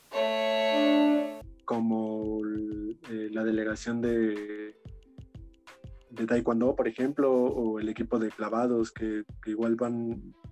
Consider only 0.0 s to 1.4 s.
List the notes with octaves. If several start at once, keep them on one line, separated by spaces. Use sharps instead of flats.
A3 C#5
D4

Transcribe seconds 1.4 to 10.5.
como eh, la delegación de, Taekwondo, por ejemplo, o el equipo de clavados, que, que igual van,